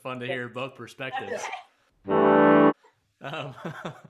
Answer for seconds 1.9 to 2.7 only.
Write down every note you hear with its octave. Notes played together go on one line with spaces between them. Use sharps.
G2 E3 A3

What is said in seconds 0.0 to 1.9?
fun to hear both perspectives.